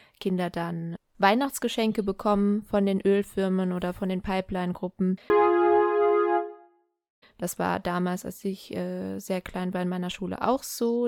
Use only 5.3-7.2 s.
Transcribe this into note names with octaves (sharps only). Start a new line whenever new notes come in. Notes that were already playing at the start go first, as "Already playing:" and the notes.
Already playing: F4 G#4